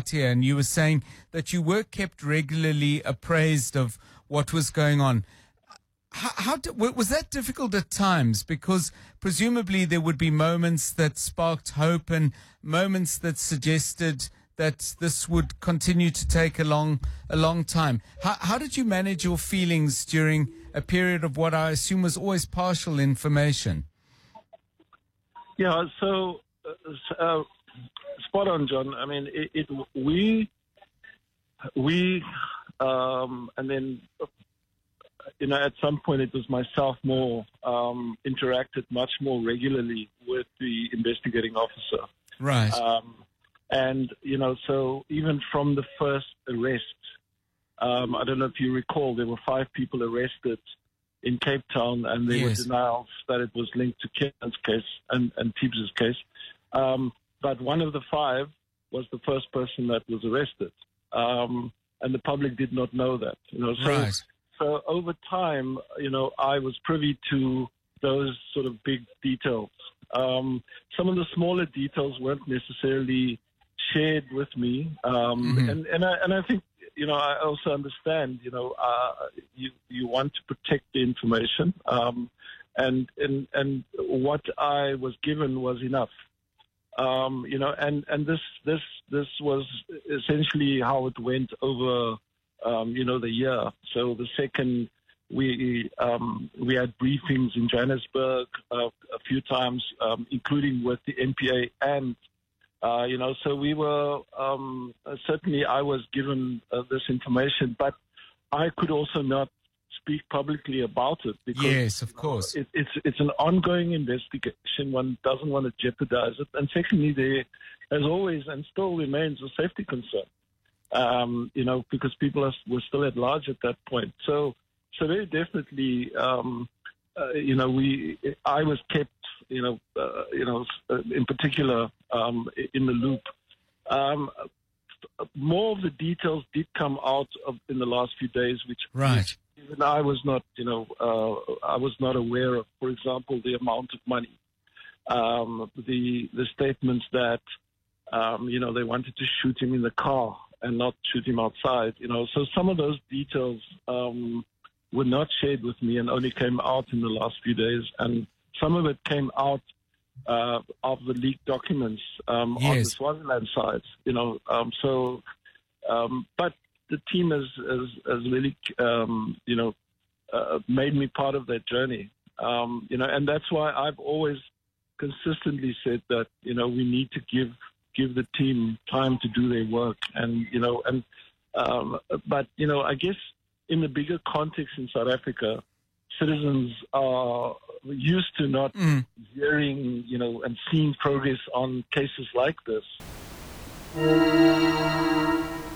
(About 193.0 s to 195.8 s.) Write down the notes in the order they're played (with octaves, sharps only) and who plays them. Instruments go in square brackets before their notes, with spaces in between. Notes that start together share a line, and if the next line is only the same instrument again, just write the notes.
[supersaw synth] D#3 E4 A#5 F6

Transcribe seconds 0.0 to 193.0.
and you were saying that you were kept regularly appraised of what was going on. How, how did, was that difficult at times? Because presumably there would be moments that sparked hope and moments that suggested that this would continue to take a long, a long time. How, how did you manage your feelings during a period of what I assume was always partial information? Yeah, so uh, uh, spot on, John. I mean, it, it we we um, and then you know at some point it was myself more um, interacted much more regularly with the investigating officer. Right. Um, and you know, so even from the first arrest, um, I don't know if you recall, there were five people arrested in Cape Town, and there yes. were denials that it was linked to Kiernan's case and, and case. Um, but one of the five was the first person that was arrested, um, and the public did not know that. You know, so right. So over time, you know, I was privy to those sort of big details. Um, some of the smaller details weren't necessarily shared with me, um, mm-hmm. and and I, and I think you know, I also understand, you know, uh, you, you want to protect the information. Um, and, and, and what I was given was enough. Um, you know, and, and this, this, this was essentially how it went over, um, you know, the year. So the second we, um, we had briefings in Johannesburg uh, a few times, um, including with the NPA and uh, you know, so we were um, certainly I was given uh, this information, but I could also not speak publicly about it because yes, of course, it, it's it's an ongoing investigation. One doesn't want to jeopardize it, and secondly, there, as always, and still remains a safety concern. Um, you know, because people are, were still at large at that point. So, so very definitely, um, uh, you know, we I was kept you know, uh, you know, uh, in particular um, in the loop. Um, more of the details did come out of, in the last few days, which right. even I was not, you know, uh, I was not aware of. For example, the amount of money, um, the the statements that, um, you know, they wanted to shoot him in the car and not shoot him outside. You know, so some of those details um, were not shared with me and only came out in the last few days. And some of it came out uh, of the leaked documents um, yes. on the Swaziland side. You know, um, so um, but the team has has, has really um, you know uh, made me part of that journey. Um, you know, and that's why I've always consistently said that you know we need to give give the team time to do their work, and you know, and um, but you know, I guess in the bigger context in South Africa, citizens are used to not mm. hearing, you know, and seeing progress on cases like this.